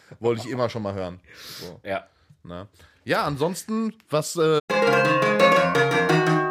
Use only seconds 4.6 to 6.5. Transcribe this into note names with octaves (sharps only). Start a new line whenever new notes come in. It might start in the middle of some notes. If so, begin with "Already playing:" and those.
G#3 C5
C#3 A#4
C5
D#3
G#3
F2 C#5
F2 C#5
C#3 A#4
F2 A#4
D#3 F#4
D#3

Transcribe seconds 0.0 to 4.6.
wollte ich immer schon mal hören. So, Ja. ne? Ja, ansonsten, was, äh,